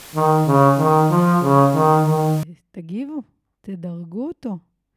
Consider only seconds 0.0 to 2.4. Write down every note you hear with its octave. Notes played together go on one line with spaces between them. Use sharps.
D#3
C#3
D#3
F3
C#3
D#3
D#3